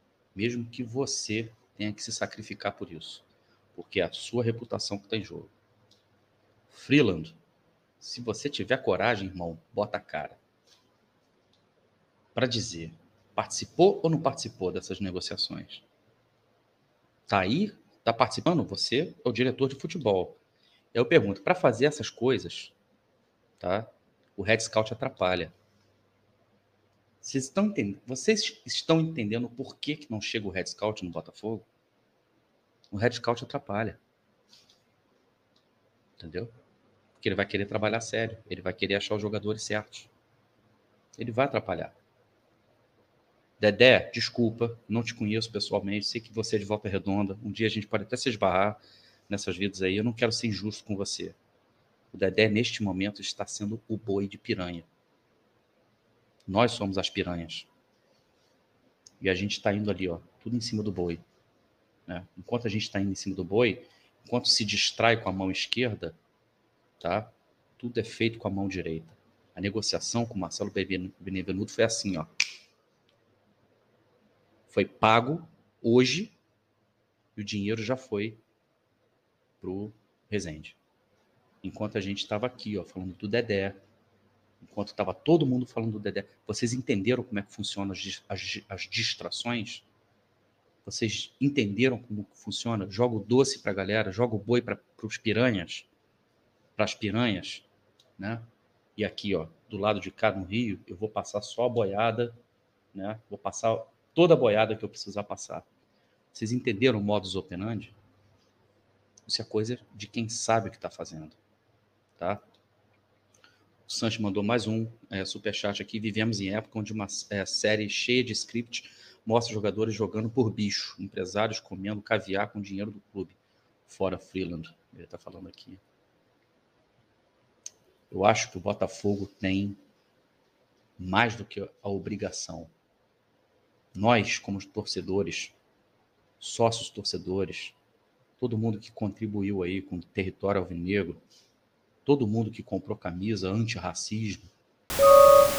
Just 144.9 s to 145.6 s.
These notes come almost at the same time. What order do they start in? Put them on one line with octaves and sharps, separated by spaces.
C#5 D#6 C#6 D5